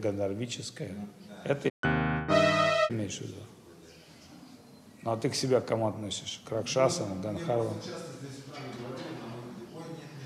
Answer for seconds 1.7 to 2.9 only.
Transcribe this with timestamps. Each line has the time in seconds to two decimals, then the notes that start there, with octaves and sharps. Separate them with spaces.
1.83 D#2 C3 F#6
2.28 G2 D#3 D#5 E5